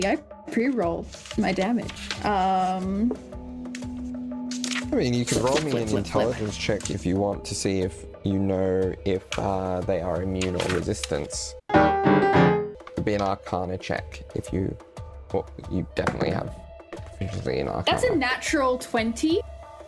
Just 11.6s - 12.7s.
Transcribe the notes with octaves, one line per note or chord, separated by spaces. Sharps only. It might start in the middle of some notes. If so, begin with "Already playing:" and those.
G#4
D#2 D#3 G3 G4
G1 G2 D#3 G#3
G4
F1 F2 D3 F3 G#4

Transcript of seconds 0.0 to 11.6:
I pre rolled my damage. Um. I mean, you can roll me Flip, an flip, flip. intelligence check if you want to see if you know if uh, they are immune or resistance.